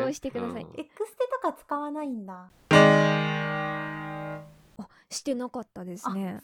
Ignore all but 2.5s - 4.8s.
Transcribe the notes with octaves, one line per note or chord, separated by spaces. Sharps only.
D#3 G#3 D5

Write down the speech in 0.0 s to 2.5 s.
想像してくださいうんエクステとか使わないんだ。